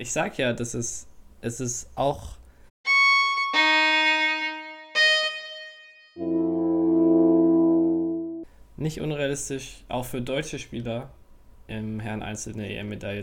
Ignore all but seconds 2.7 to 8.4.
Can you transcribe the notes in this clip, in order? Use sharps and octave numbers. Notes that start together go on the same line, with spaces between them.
C#6
D#4
D#5
F2 E4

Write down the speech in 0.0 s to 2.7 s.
ich sag ja, das ist, es ist auch